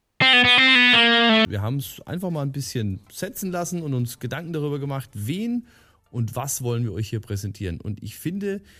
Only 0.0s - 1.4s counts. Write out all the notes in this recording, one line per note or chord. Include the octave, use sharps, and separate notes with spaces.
C4
B3
B3
C4
B3
A#3
A3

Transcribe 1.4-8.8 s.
Wir haben es einfach mal ein bisschen setzen lassen und uns Gedanken darüber gemacht, wen und was wollen wir euch hier präsentieren. Und ich finde,